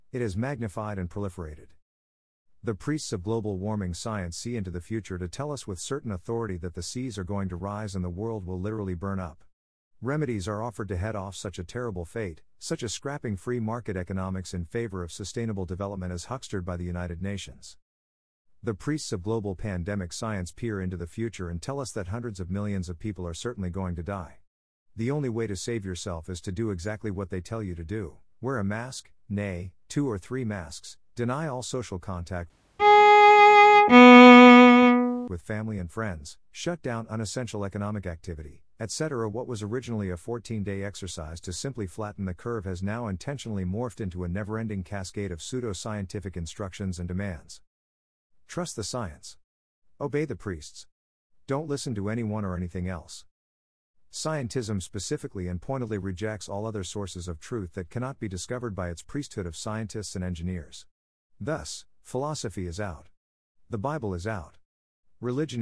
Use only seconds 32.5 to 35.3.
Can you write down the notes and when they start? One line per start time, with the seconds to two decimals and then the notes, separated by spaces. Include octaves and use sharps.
32.82 G#4
33.90 B3